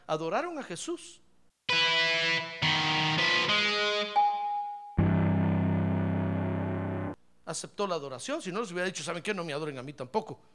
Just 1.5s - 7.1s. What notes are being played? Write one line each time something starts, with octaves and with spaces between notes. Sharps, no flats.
E4 B4
D#3 B3
F3 B4
G#3
G#5
G2 E3